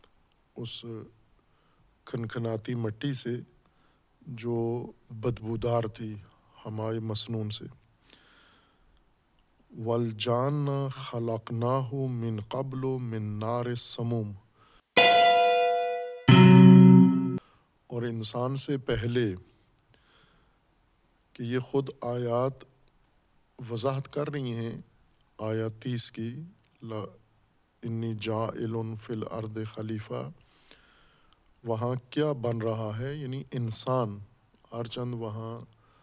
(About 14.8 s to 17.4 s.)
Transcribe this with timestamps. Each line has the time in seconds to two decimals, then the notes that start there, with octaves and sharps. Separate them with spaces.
14.97 B4 F5
16.29 C3 F#3